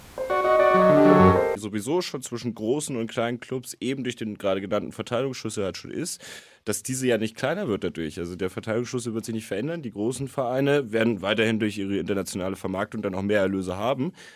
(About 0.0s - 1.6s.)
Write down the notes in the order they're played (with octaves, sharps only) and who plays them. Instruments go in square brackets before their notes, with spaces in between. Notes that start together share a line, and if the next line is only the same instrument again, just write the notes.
[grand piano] C5
[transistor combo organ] F#4 [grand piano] D5
[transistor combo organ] F#4 [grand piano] D#5
[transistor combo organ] F#4 [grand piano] D5
[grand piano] D5
[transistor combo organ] F#3
[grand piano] D#5
[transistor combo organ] D3
[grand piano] G4
[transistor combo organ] F#3 [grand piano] A4
[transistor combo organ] F#2 [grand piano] A#4
[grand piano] C5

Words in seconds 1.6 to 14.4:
sowieso schon zwischen großen und kleinen Clubs eben durch den gerade genannten Verteilungsschlüssel halt schon ist, dass diese ja nicht kleiner wird dadurch. Also der Verteilungsschlüssel wird sich nicht verändern. Die großen Vereine werden weiterhin durch ihre internationale Vermarktung dann auch mehr Erlöse haben